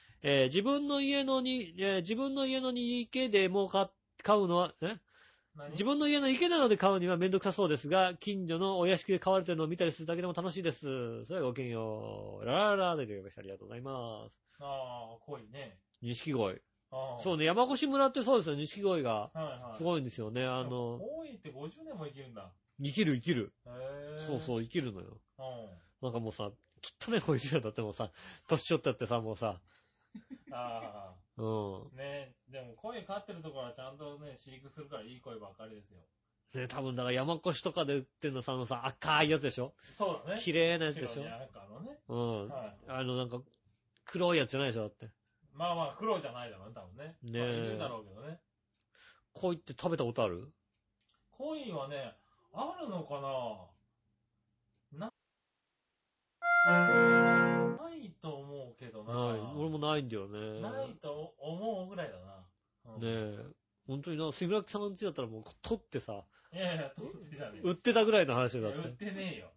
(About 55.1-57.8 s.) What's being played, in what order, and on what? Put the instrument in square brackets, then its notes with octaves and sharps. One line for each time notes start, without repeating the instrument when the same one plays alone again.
[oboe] F5
[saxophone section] F3 D5
C#3 F3 A#3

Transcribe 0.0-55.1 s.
えー自分の家のに、えー自分の家のに池でも買買うのは、え？何？自分の家の池などで買うにはめんどくさそうですが、近所のお屋敷で飼われてるのを見たりするだけでも楽しいです。それではごきげんよう。ララララでいただきました。ありがとうございます。ああ、濃いね。錦鯉。ああ。そうね、山越村ってそうですよ、錦鯉が。すごいんですよね。あの、多いって50年も生きるんだ。生きる生きる。へえ。そうそう、生きるのよ。うん。なんかもうさ、汚ね声してんだってもうさ、年取ったってさ、もうさ、あうんあ。。ねでも声飼ってるところはちゃんとね、飼育するからいい声ばっかりですよ。ね、多分だから山越しとかで売ってんのさ、あのさ、赤いやつでしょ？そうだね。綺麗なやつでしょ？赤のね。うん。はいあのなんか、黒いやつじゃないでしょだって。まあまあ、黒じゃないだろうね、多分ね。ねえまあいるんだろうけどね。鯉って食べたことある？恋はね、あるのかな？